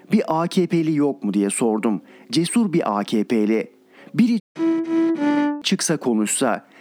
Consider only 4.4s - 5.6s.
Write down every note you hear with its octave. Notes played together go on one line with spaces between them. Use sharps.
E4
E4
D4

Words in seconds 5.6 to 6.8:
çıksa konuşsa,